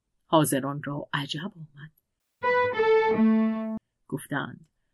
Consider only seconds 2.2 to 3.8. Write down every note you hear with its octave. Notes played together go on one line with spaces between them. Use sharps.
B4
A4
A3